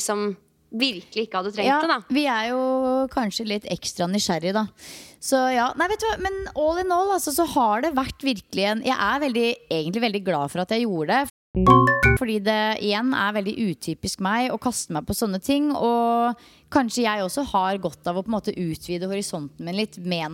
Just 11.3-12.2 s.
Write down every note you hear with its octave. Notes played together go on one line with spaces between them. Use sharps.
A#1 F#3
B2 C4 F#4 C6 C#6
C#5 A6
C#2 A#2 G4 F#6 C#7 D7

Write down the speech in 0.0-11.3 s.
som virkelig ikke hadde trengt Ja, det. da vi er jo kanskje litt ekstra nysgjerrig, da. Så ja, nei vet du hva, Men all in all altså, så har det vært virkelig en Jeg er veldig, egentlig veldig glad for at jeg gjorde det.